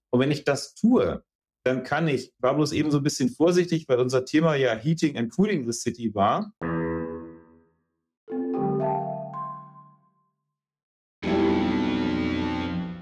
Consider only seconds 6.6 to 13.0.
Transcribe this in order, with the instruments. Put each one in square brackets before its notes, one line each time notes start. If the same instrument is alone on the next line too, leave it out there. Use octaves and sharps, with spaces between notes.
[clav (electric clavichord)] E2
[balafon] C4 F4 A4
D3 F#3 G#3 G4 G5
E5 F5 G5 A5
C6
[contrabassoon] B1 [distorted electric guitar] F2 [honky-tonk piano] G3 E4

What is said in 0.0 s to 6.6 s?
Und wenn ich das tue, dann kann ich, war bloß eben so ein bisschen vorsichtig, weil unser Thema ja Heating and Cooling the City war.